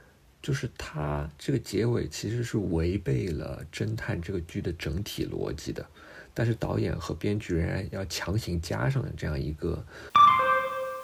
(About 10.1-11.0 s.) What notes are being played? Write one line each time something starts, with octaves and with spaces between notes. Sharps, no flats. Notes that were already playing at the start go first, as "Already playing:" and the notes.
D6
C6
C5